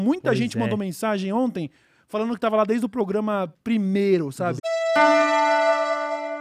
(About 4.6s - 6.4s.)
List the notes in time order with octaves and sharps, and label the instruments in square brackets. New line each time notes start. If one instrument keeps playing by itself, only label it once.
[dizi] E5
[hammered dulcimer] D4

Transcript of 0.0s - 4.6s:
Muita Pois gente é. mandou mensagem ontem falando que tava lá desde o programa primeiro, sabe?